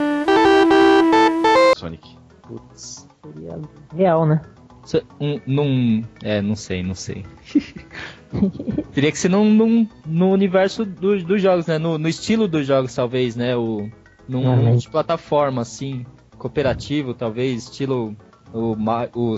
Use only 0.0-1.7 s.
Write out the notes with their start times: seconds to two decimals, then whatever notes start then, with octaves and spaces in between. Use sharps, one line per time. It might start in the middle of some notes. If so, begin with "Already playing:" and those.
Already playing: D4
0.28 E4 G4
0.36 A4
0.45 G4
0.71 G4
1.13 A4
1.44 A4
1.55 C5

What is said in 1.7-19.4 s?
Sonic? Putz. Seria real, né? Se- Um, num, é, não sei, não sei. Teria que ser num, num- no universo do- dos jogos, né? No, no estilo dos jogos, talvez, né? O, num Realmente. de plataforma, assim, cooperativo, talvez, estilo o, o